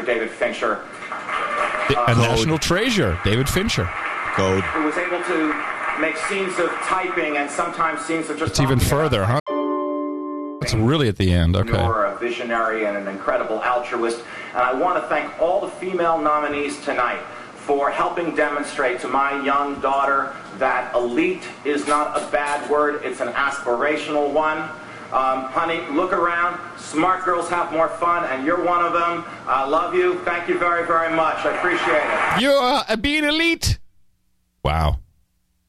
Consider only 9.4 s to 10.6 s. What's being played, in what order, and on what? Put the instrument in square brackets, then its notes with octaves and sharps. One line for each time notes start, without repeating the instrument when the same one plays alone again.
[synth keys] D4 F#4 G#4 D5 C6